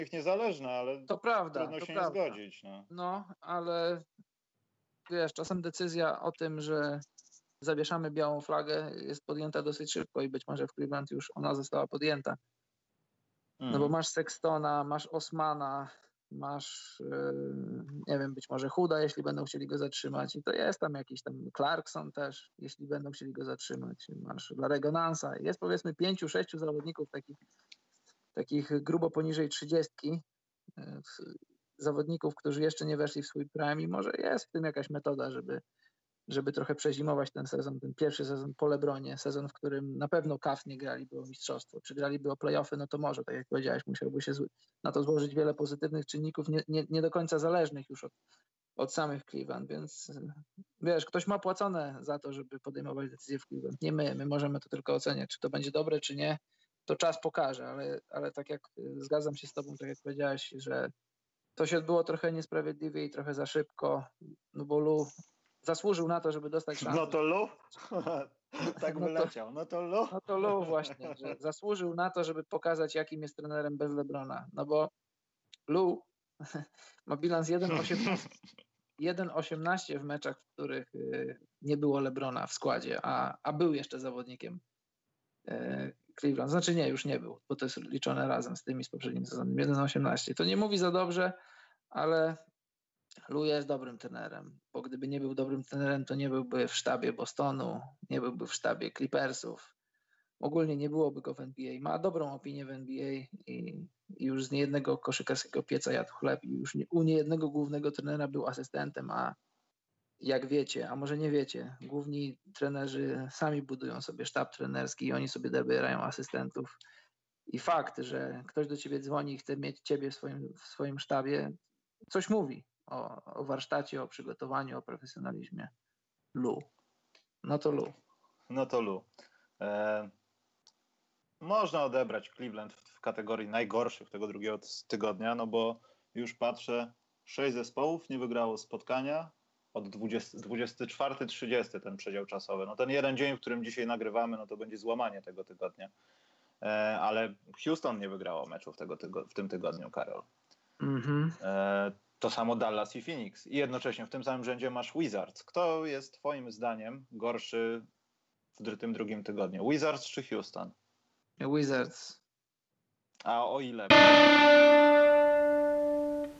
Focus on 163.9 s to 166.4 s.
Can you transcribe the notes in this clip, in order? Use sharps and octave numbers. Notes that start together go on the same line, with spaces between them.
D4 D#5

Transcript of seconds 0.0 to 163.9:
nich niezależne, ale to prawda, trudno to się prawda. nie zgodzić. No. no, ale wiesz, czasem decyzja o tym, że zawieszamy białą flagę jest podjęta dosyć szybko i być może w Cleveland już ona została podjęta. No bo mhm. masz Sextona, masz Osmana, masz, yy, nie wiem, być może Huda, jeśli będą chcieli go zatrzymać i to jest tam jakiś tam Clarkson też, jeśli będą chcieli go zatrzymać. Masz Larego Nansa. Jest powiedzmy pięciu, sześciu zawodników takich, takich grubo poniżej trzydziestki, yy, zawodników, którzy jeszcze nie weszli w swój prime i może jest w tym jakaś metoda, żeby, żeby trochę przezimować ten sezon, ten pierwszy sezon po Lebronie, sezon, w którym na pewno KAF nie graliby o mistrzostwo. Czy graliby o playoffy, no to może, tak jak powiedziałeś, musiałby się na to złożyć wiele pozytywnych czynników, nie, nie, nie do końca zależnych już od, od samych Cleveland, więc wiesz, ktoś ma płacone za to, żeby podejmować decyzje w Cleveland. Nie my, my możemy to tylko oceniać, czy to będzie dobre, czy nie, to czas pokaże, ale, ale tak jak zgadzam się z tobą, tak jak powiedziałeś, że to się odbyło trochę niesprawiedliwie i trochę za szybko, no bo Lu zasłużył na to, żeby dostać szansę. No to Lu? tak no wyleciał. No to Lu? No to Lu właśnie, że zasłużył na to, żeby pokazać, jakim jest trenerem bez Lebrona. No bo Lu ma bilans 1,18 w meczach, w których y, nie było Lebrona w składzie, a, a był jeszcze zawodnikiem y, Cleveland. Znaczy nie, już nie był, bo to jest liczone razem z tymi z poprzednim sezonem. 1-18. To nie mówi za dobrze, ale Lu jest dobrym trenerem, bo gdyby nie był dobrym trenerem, to nie byłby w sztabie Bostonu, nie byłby w sztabie Clippersów. Ogólnie nie byłoby go w NBA. Ma dobrą opinię w NBA i, i już z niejednego koszykarskiego pieca jadł chleb i już nie, u niejednego głównego trenera był asystentem, a, jak wiecie, a może nie wiecie, główni trenerzy sami budują sobie sztab trenerski i oni sobie dobierają asystentów. I fakt, że ktoś do ciebie dzwoni i chce mieć ciebie w swoim, w swoim sztabie, coś mówi o, o warsztacie, o przygotowaniu, o profesjonalizmie. Lu. No to Lu. No to Lu. E, można odebrać Cleveland w, w kategorii najgorszych tego drugiego tygodnia, no bo już patrzę, sześć zespołów nie wygrało spotkania, od 24-30 ten przedział czasowy. No ten jeden dzień, w którym dzisiaj nagrywamy, no to będzie złamanie tego tygodnia. E, ale Houston nie wygrało meczów tego tygo w tym tygodniu, Karol. Mm-hmm. E, to samo Dallas i Phoenix. I jednocześnie w tym samym rzędzie masz Wizards. Kto jest twoim zdaniem gorszy w tym drugim tygodniu? Wizards czy Houston? Wizards. A o ile?